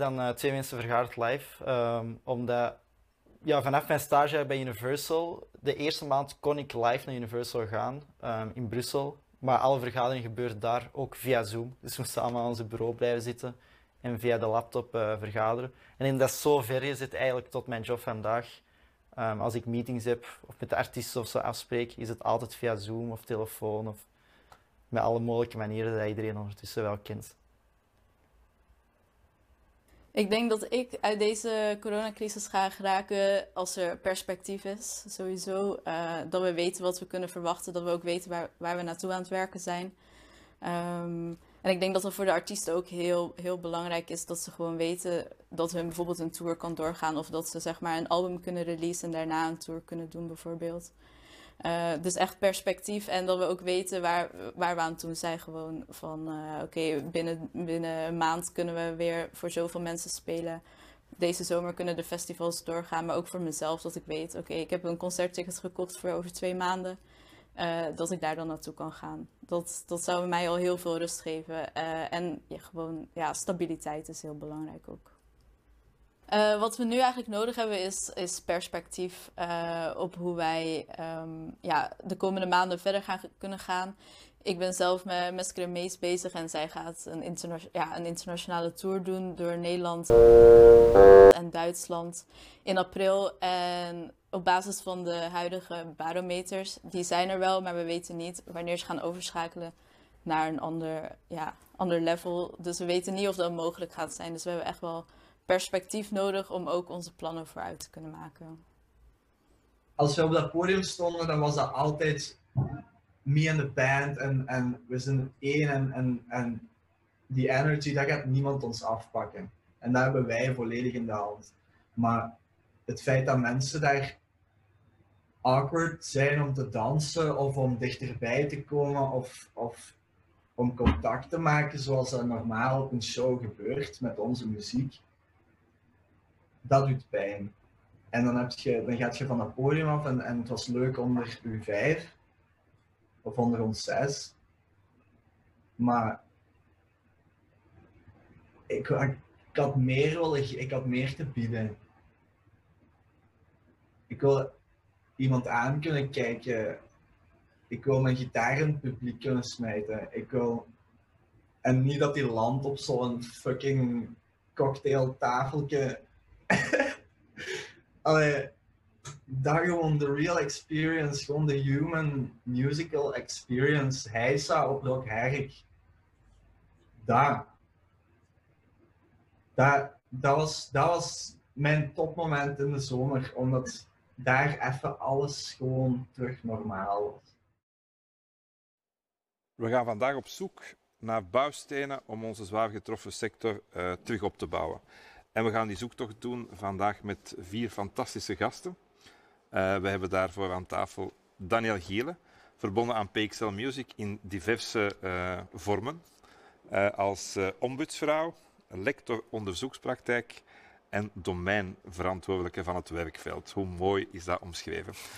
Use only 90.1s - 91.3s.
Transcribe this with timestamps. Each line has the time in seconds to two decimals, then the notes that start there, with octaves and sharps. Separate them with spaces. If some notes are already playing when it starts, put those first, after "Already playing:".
Already playing: A#2
90.95 G2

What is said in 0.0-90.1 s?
dan uh, twee mensen vergaderd live. Um, omdat ja, vanaf mijn stage bij Universal, de eerste maand kon ik live naar Universal gaan um, in Brussel. Maar alle vergaderingen gebeurden daar ook via Zoom. Dus we moesten allemaal aan onze bureau blijven zitten en via de laptop uh, vergaderen. En in dat zo ver is het eigenlijk tot mijn job vandaag. Um, als ik meetings heb of met de artiesten of zo afspreek, is het altijd via Zoom of telefoon of met alle mogelijke manieren dat iedereen ondertussen wel kent. Ik denk dat ik uit deze coronacrisis ga geraken als er perspectief is. Sowieso uh, dat we weten wat we kunnen verwachten, dat we ook weten waar, waar we naartoe aan het werken zijn. Um, en ik denk dat het voor de artiesten ook heel, heel belangrijk is dat ze gewoon weten dat hun bijvoorbeeld een tour kan doorgaan. Of dat ze zeg maar een album kunnen releasen en daarna een tour kunnen doen bijvoorbeeld. Uh, dus echt perspectief en dat we ook weten waar, waar we aan toe zijn. Gewoon van uh, oké, binnen, binnen een maand kunnen we weer voor zoveel mensen spelen. Deze zomer kunnen de festivals doorgaan, maar ook voor mezelf dat ik weet, oké, ik heb een concertticket gekocht voor over twee maanden. Uh, dat ik daar dan naartoe kan gaan. Dat, dat zou mij al heel veel rust geven. en gewoon, ja, stabiliteit is heel belangrijk ook. Uh, wat we nu eigenlijk nodig hebben is, is perspectief uh, op hoe wij um, ja, de komende maanden verder gaan, kunnen gaan. Ik ben zelf met Mesker Mees bezig en zij gaat een, ja, een internationale tour doen door Nederland